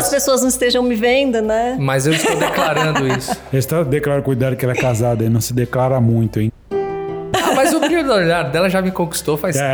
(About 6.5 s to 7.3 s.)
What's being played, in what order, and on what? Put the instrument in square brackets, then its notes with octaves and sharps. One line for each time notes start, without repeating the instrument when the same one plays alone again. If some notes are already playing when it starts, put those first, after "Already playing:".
[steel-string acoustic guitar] E3 G4
E3
E3